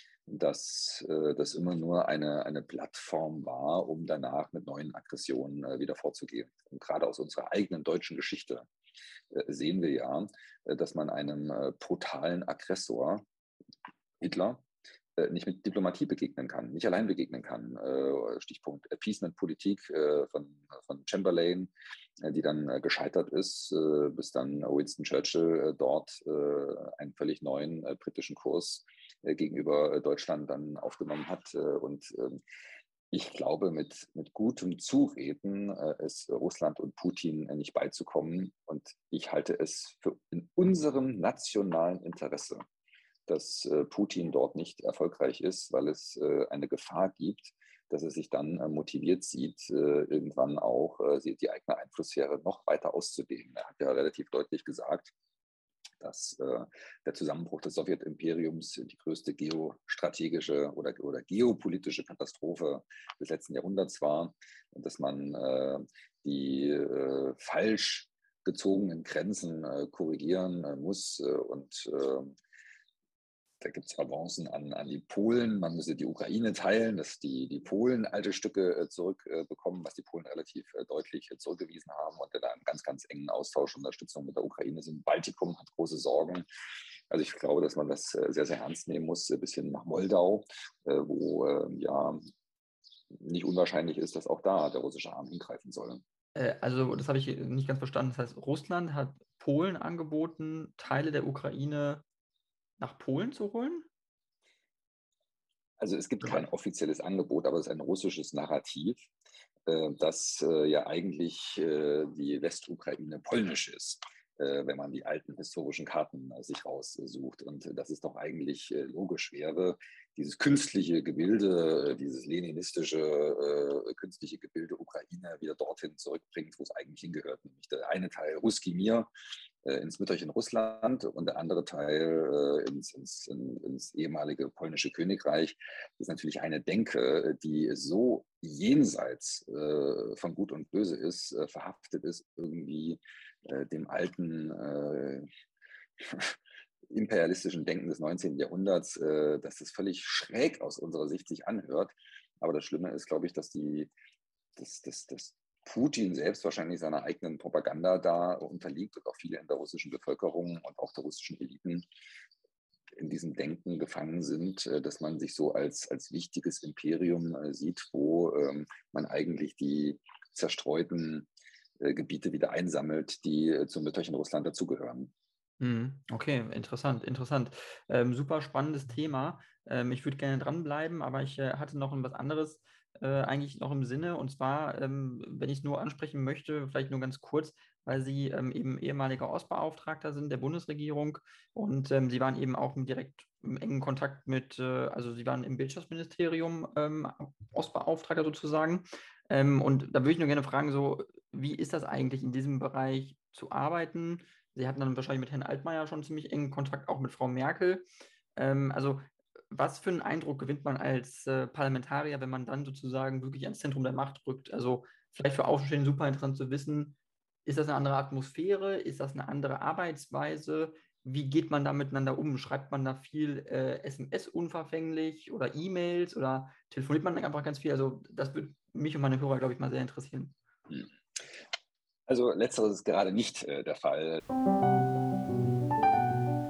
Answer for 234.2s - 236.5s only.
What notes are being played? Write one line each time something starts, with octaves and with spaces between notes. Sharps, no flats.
C4
G3
C3 F#5
C3
C4
G3
B2
B2
D4
A5
A3
G5
B2 F#5
B2
D4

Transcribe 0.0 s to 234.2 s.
dass das immer nur eine, eine Plattform war, um danach mit neuen Aggressionen wieder vorzugehen. Und gerade aus unserer eigenen deutschen Geschichte sehen wir ja, dass man einem brutalen Aggressor, Hitler, nicht mit Diplomatie begegnen kann, nicht allein begegnen kann. Äh, Stichpunkt Appeasement-Politik äh, von, von Chamberlain, die dann gescheitert ist, bis dann Winston Churchill dort einen völlig neuen britischen Kurs gegenüber Deutschland dann aufgenommen hat. Und ähm, ich glaube, mit, mit gutem Zureden äh, ist Russland und Putin äh, nicht beizukommen. Und ich halte es für in unserem nationalen Interesse, dass äh, Putin dort nicht erfolgreich ist, weil es äh, eine Gefahr gibt, dass er sich dann äh, motiviert sieht, irgendwann auch die eigene Einflusssphäre noch weiter auszudehnen. Er hat ja relativ deutlich gesagt, dass der Zusammenbruch des Sowjetimperiums die größte geostrategische oder, oder geopolitische Katastrophe des letzten Jahrhunderts war und dass man die falsch gezogenen Grenzen korrigieren muss und da gibt es Avancen an, an die Polen. Man müsse die Ukraine teilen, dass die, die Polen alte Stücke äh, zurückbekommen, was die Polen relativ äh, deutlich äh, zurückgewiesen haben und da einen ganz, ganz engen Austausch und Unterstützung mit der Ukraine sind. Baltikum hat große Sorgen. Also ich glaube, dass man das sehr, sehr ernst nehmen muss, bis hin nach Moldau, wo ja nicht unwahrscheinlich ist, dass auch da der russische Arm hingreifen soll. Also, das habe ich nicht ganz verstanden. Das heißt, Russland hat Polen angeboten, Teile der Ukraine nach Polen zu holen? Also es gibt kein offizielles Angebot, aber es ist ein russisches Narrativ, äh, dass äh, ja eigentlich äh, die Westukraine polnisch ist wenn man die alten historischen Karten sich raussucht. Und das ist doch eigentlich logisch wäre, dieses künstliche Gebilde, dieses leninistische künstliche Gebilde Ukraine wieder dorthin zurückbringt, wo es eigentlich hingehört, nämlich der eine Teil Ruski Mir, ins Mütterchen Russland und der andere Teil äh, ins, ins, in, ins ehemalige polnische Königreich. Das ist natürlich eine Denke, die so jenseits äh, von Gut und Böse ist, äh, verhaftet ist, irgendwie äh, dem alten äh, imperialistischen Denken des 19. Jahrhunderts, dass das völlig schräg aus unserer Sicht sich anhört. Aber das Schlimme ist, glaube ich, dass die, dass, dass, dass Putin selbst wahrscheinlich seiner eigenen Propaganda da unterliegt und auch viele in der russischen Bevölkerung und auch der russischen Eliten in diesem Denken gefangen sind, äh, dass man sich so als, als wichtiges Imperium äh, sieht, wo ähm, man eigentlich die zerstreuten äh, Gebiete wieder einsammelt, die zum Mütterchen Russland dazugehören. Mhm. Okay, interessant, interessant. Ähm, super spannendes Thema. Ähm, ich würde gerne dranbleiben, aber ich äh, hatte noch was anderes äh, eigentlich noch im Sinne. Und zwar, ähm, wenn ich es nur ansprechen möchte, vielleicht nur ganz kurz, weil Sie ähm, eben ehemaliger Ostbeauftragter sind der Bundesregierung und ähm, Sie waren eben auch direkt im engen Kontakt mit, äh, also Sie waren im Wirtschaftsministerium ähm, Ostbeauftragter sozusagen. Und da würde ich nur gerne fragen, so, wie ist das eigentlich in diesem Bereich zu arbeiten? Sie hatten dann wahrscheinlich mit Herrn Altmaier schon ziemlich engen Kontakt, auch mit Frau Merkel. Ähm, also was für einen Eindruck gewinnt man als äh, Parlamentarier, wenn man dann sozusagen wirklich ans Zentrum der Macht rückt? Also vielleicht für Außenstehende super interessant zu wissen, ist das eine andere Atmosphäre? Ist das eine andere Arbeitsweise? Wie geht man da miteinander um? Schreibt man da viel äh, SMS unverfänglich oder E-Mails oder telefoniert man einfach ganz viel? Also das würde mich und meine Hörer, glaube ich, mal sehr interessieren. Also letzteres ist gerade nicht äh, der Fall.